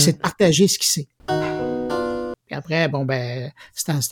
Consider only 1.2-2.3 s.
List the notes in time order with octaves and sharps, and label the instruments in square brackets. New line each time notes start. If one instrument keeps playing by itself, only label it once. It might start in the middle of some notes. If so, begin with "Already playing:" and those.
[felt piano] D#3 [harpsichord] D#4 F#4
[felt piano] B3
[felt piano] B3 [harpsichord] D4 F4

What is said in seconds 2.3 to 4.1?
Puis après, bon, ben, c'est